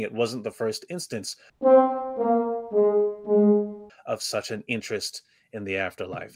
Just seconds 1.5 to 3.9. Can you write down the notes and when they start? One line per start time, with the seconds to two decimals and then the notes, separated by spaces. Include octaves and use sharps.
1.64 C4
2.18 A#3
2.73 G#3
3.26 G#3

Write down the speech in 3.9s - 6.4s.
of such an interest in the afterlife.